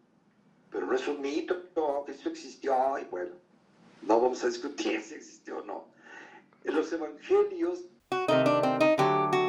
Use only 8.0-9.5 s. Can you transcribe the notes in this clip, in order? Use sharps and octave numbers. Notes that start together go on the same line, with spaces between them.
F#4
C3 D#3 A3 D#4
D4
C4
D#4
D3 F#3 A3 G4
F#4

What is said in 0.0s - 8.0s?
pero no es un mito, no, que existió, y bueno, no vamos a discutir si existió o no. Los evangelios